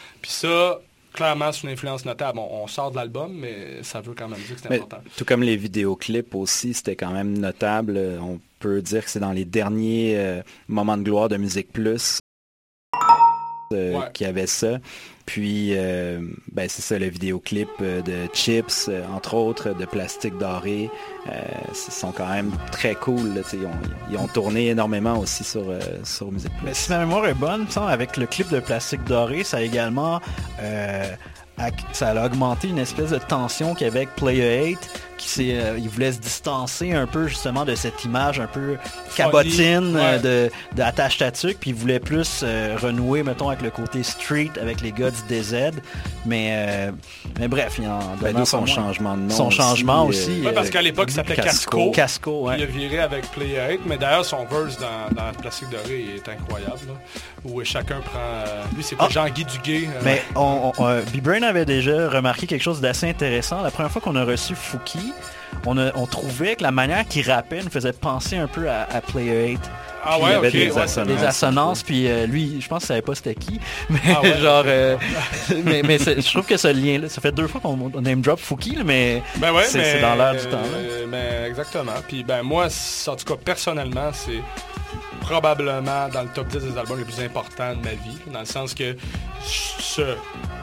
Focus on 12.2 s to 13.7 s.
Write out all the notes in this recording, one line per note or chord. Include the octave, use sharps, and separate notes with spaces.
B5
E6
A#5